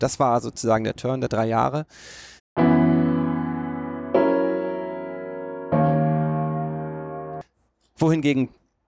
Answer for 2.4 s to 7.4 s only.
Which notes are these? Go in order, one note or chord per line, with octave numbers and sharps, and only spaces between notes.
F#2 E3 B3 E4
F#3 C#4 E4 A#4 E5
D#2 D#3 A#3 C#4